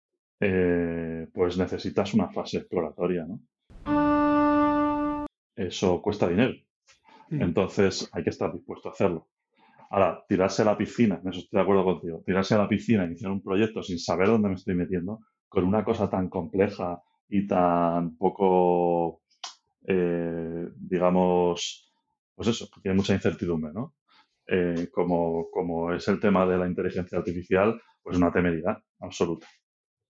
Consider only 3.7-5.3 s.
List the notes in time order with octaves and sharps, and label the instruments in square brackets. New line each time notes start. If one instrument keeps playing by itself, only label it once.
[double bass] D4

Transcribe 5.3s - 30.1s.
Eso cuesta dinero. Entonces hay que estar dispuesto a hacerlo. Ahora, tirarse a la piscina, en eso estoy de acuerdo contigo, tirarse a la piscina, iniciar un proyecto sin saber dónde me estoy metiendo, con una cosa tan compleja y tan poco, eh, digamos, pues eso, tiene mucha incertidumbre, ¿no? Eh, como, como es el tema de la inteligencia artificial, pues una temeridad absoluta.